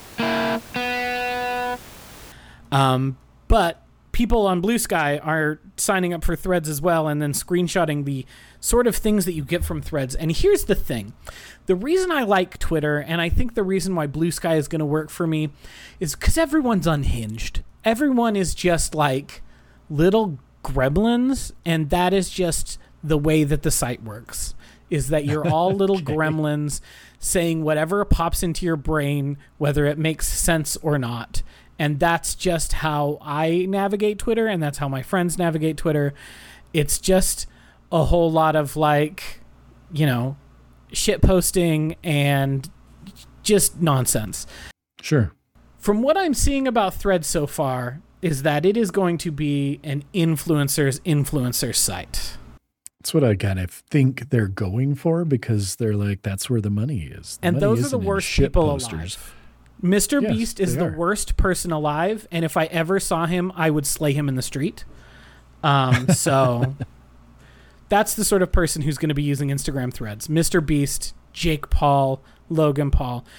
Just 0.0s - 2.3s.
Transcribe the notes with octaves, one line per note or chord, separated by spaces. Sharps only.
A#3 E4
B3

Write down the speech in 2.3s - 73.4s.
Um, but people on Bluesky are signing up for Threads as well and then screenshotting the sort of things that you get from Threads. And here's the thing the reason I like Twitter, and I think the reason why Bluesky is going to work for me, is because everyone's unhinged. Everyone is just like little gremlins, and that is just the way that the site works. Is that you're all little gremlins saying whatever pops into your brain, whether it makes sense or not. And that's just how I navigate Twitter, and that's how my friends navigate Twitter. It's just a whole lot of like, you know, shit posting and just nonsense. Sure. From what I'm seeing about Threads so far, is that it is going to be an influencer's influencer site. That's what I kind of think they're going for because they're like, that's where the money is. The and money those are the worst people posters. alive. Mr. Yes, Beast is the are. worst person alive, and if I ever saw him, I would slay him in the street. Um, so that's the sort of person who's going to be using Instagram threads. Mr. Beast, Jake Paul, Logan Paul.